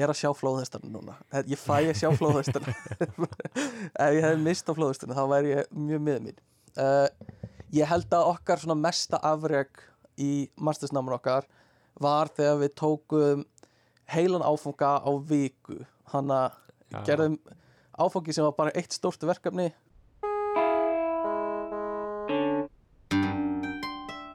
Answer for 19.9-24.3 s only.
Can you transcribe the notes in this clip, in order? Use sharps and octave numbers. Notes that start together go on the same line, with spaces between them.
G#4
E4 F5
G#3
G#3
D3 C#4
G2
F#2
G5
C6
E5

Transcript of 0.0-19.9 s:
er að sjá flóðhestarna núna. Ég fæ að sjá flóðhestarna ef ég hefði mist á flóðhestarna þá væri ég mjög miður mín. Uh, ég held að okkar mesta afreg í mastersnáman okkar var þegar við tókum heilan áfanga á viku. Hann að Já. gerðum áfangi sem var bara eitt stórt verkefni